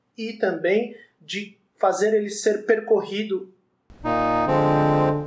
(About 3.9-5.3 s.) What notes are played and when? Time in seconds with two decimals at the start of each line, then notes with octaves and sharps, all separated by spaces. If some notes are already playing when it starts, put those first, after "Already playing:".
4.05 A#2 D#4
4.47 D3 F3 G#3 C4